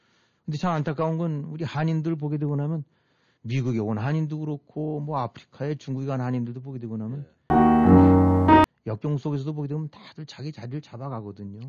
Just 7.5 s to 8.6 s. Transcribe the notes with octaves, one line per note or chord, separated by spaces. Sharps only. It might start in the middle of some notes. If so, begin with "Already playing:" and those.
Already playing: D#2 D#3 F#4
F#2 D#3
D#4